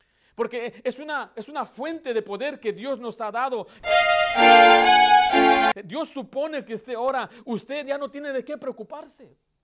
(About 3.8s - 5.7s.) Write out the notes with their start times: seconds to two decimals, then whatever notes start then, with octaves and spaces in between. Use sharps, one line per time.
3.88 D#5 F5
4.36 A#3 D4 F4 A4 F5 G5
4.84 F#5 G#5
5.32 A3 C#4 F4 F5 G5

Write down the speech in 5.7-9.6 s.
Dios supone que usted ora. Usted ya no tiene de qué preocuparse.